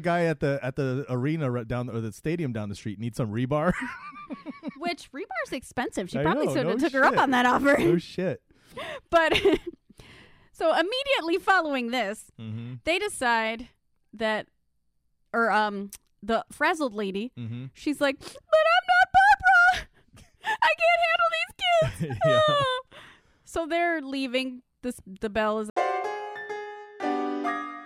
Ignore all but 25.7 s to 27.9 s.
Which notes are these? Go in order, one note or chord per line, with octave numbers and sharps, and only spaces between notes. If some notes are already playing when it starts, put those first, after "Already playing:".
F#4 G4 C5 D5 F5 F#5
G#4
A6
G#4
B3 D4 F#4 G4
F5 D6 D#6 G#6 A#6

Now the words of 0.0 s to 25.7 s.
guy at the at the arena right down or the stadium down the street. Need some rebar. Which rebar's expensive. She I probably know, have no took her up on that offer. oh shit. but so immediately following this, Mm-hmm. they decide that, or um, the frazzled lady, Mm-hmm. she's like, "But I'm not Barbara. I can't handle these kids." Yeah. Ah." So they're leaving. This the bell is